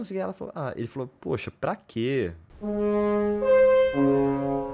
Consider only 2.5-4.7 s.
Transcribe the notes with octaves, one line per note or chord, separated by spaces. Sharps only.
G#3
C5
C#3